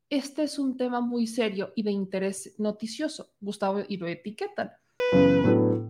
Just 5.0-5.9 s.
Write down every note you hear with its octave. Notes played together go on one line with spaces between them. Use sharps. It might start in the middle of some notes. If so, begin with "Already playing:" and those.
Already playing: B4
F#2 C#3 E3 B3
A2 F#3 B3 D4 A4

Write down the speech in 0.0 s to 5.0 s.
Este es un tema muy serio y de interés noticioso. Gustavo y lo etiquetan.